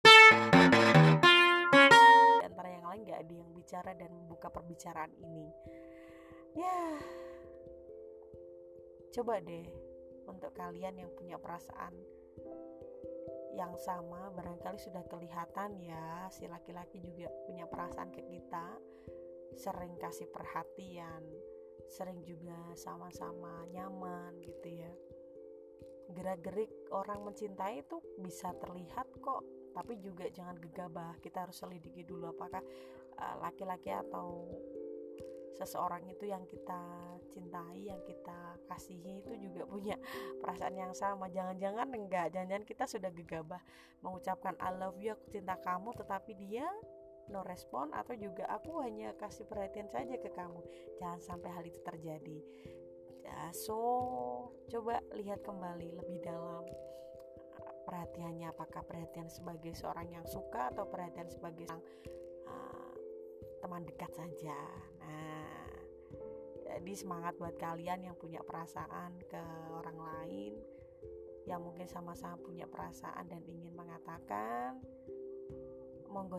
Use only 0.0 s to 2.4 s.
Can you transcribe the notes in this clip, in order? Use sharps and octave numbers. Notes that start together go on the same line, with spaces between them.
A4
A2
F2
A2
D#2
F4
C#4
A#4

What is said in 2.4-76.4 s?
antara yang lain gak ada yang bicara dan membuka perbicaraan ini. Ya. Coba deh untuk kalian yang punya perasaan yang sama barangkali sudah kelihatan ya si laki-laki juga punya perasaan ke kita. Sering kasih perhatian sering juga sama-sama nyaman gitu ya gerak-gerik orang mencintai itu bisa terlihat kok. Tapi juga jangan gegabah kita harus selidiki dulu apakah eh, laki-laki uh, atau seseorang itu yang kita cintai yang kita kasihi itu juga punya perasaan yang sama. Jangan-jangan enggak jangan-jangan kita sudah gegabah mengucapkan I love you aku cinta kamu tetapi dia no respon atau juga aku hanya kasih perhatian saja ke kamu. Jangan sampai hal itu terjadi ya, so coba lihat kembali lebih dalam. Perhatiannya apakah perhatian sebagai seorang yang suka atau perhatian sebagai seorang uh, teman dekat saja? Nah jadi semangat buat kalian yang punya perasaan ke orang lain yang mungkin sama-sama punya perasaan dan ingin mengatakan monggo